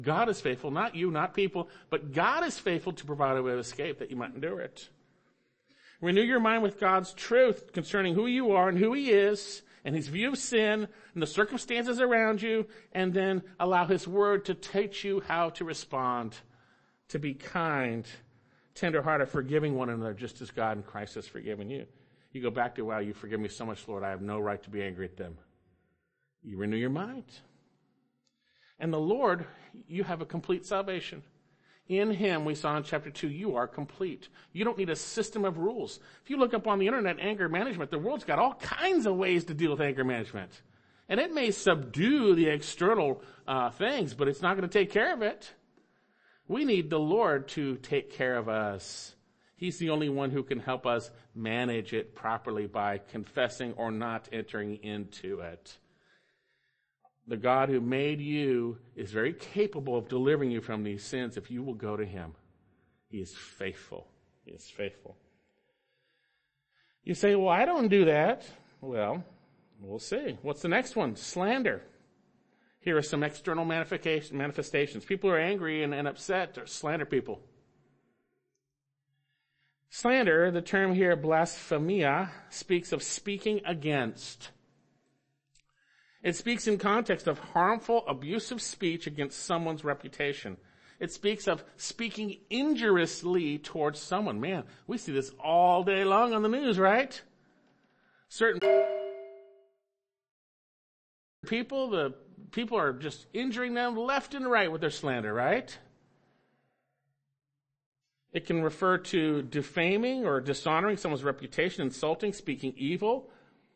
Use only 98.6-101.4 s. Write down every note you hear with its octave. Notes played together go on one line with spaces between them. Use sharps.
G4 D#5 E5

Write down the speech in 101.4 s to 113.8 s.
people, the people are just injuring them left and right with their slander, right? It can refer to defaming or dishonoring someone's reputation, insulting, speaking evil.